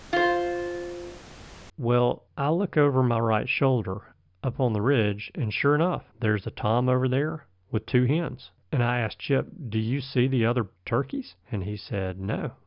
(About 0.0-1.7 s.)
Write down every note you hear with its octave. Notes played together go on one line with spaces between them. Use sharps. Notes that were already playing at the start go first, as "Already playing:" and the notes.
F4 C5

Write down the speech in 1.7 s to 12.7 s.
Well, I look over my right shoulder up on the ridge, and sure enough, there's a tom over there with two hens. And I asked Chip, Do you see the other turkeys? And he said, No,